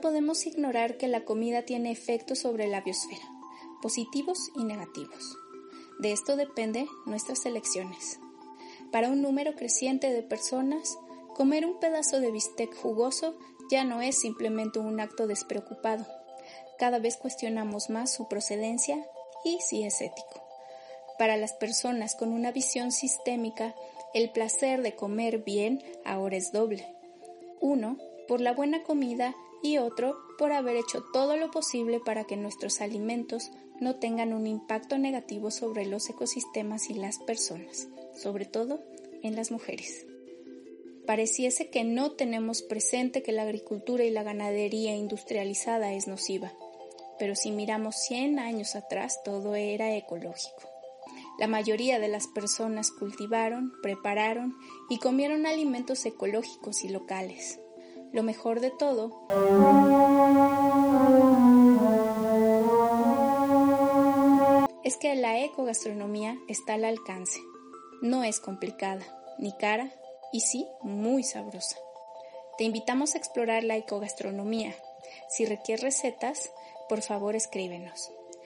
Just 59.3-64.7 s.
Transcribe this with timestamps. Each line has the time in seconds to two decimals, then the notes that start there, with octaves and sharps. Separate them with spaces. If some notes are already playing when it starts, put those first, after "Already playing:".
Already playing: G3
59.61 C#4
60.90 C4
61.33 B3
61.77 A3
62.19 A3
62.62 A#3
63.06 C#4
64.35 C#4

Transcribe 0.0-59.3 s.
podemos ignorar que la comida tiene efectos sobre la biosfera, positivos y negativos. De esto depende nuestras elecciones. Para un número creciente de personas, comer un pedazo de bistec jugoso ya no es simplemente un acto despreocupado, cada vez cuestionamos más su procedencia y si es ético. Para las personas con una visión sistémica, el placer de comer bien ahora es doble. Uno, por la buena comida y otro, por haber hecho todo lo posible para que nuestros alimentos no tengan un impacto negativo sobre los ecosistemas y las personas, sobre todo en las mujeres. Pareciese que no tenemos presente que la agricultura y la ganadería industrializada es nociva pero si miramos 100 años atrás todo era ecológico. La mayoría de las personas cultivaron, prepararon y comieron alimentos ecológicos y locales. Lo mejor de todo